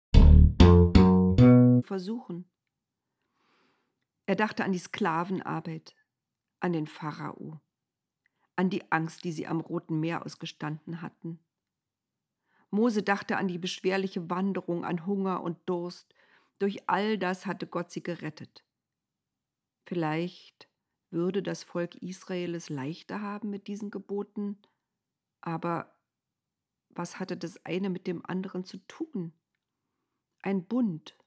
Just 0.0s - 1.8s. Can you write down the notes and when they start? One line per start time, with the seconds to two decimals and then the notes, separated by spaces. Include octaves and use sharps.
0.14 D1
0.60 F2
0.95 F#2
1.38 B2